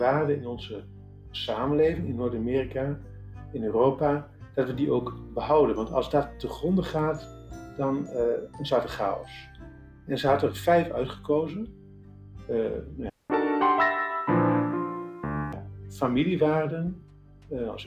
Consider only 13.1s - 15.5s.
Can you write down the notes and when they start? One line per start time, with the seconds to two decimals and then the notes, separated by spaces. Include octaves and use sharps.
13.30 D4 D#4 F#4 A4 A#4 A5
13.61 G4 F#5 G5 C6
13.78 E5 B5 E6 A6 A#6
14.27 A#2 E3 F3 D4 B5
14.73 F4
15.23 D2